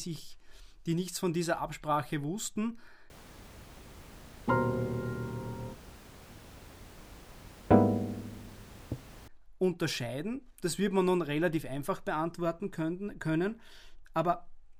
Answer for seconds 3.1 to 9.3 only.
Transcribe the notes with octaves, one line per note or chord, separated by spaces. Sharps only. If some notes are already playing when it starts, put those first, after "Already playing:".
D#1 B2 C5 A#5 C6 F6
G#2 G3 A#3 B3 E4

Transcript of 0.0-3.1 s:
sich die nichts von dieser Absprache wussten,